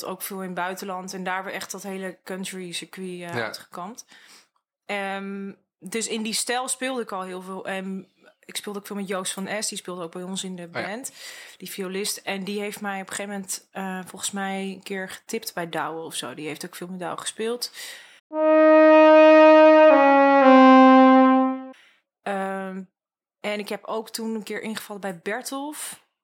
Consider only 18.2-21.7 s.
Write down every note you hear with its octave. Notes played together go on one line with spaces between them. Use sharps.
D#4
C#4
C4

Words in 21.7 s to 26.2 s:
Ehm, en ik heb ook toen een keer ingevallen bij Bertolf.